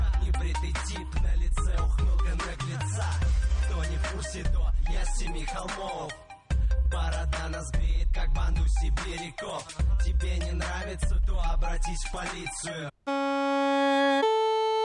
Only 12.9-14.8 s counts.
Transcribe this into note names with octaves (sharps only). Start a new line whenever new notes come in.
C#4
A4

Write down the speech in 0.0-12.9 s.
Небритый тип на лице, ухмылка наглеца. Кто не в курсе, то я с семи холмов Борода нас бреет, как банду сибиряков Тебе не нравится, то обратись в полицию.